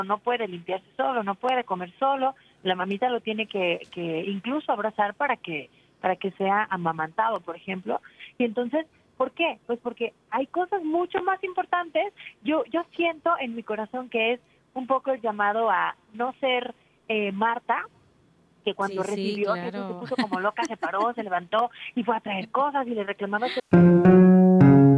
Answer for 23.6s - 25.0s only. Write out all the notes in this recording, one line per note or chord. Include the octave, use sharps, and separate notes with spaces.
F3
F#3
C#3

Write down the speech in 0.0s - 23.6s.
no puede limpiarse solo, no puede comer solo, la mamita lo tiene que, que incluso abrazar para que para que sea amamantado, por ejemplo. Y entonces, ¿por qué? Pues porque hay cosas mucho más importantes. Yo, yo siento en mi corazón que es un poco el llamado a no ser eh, Marta, que cuando recibió se puso como loca, se paró, se levantó y fue a traer cosas y le reclamaba a su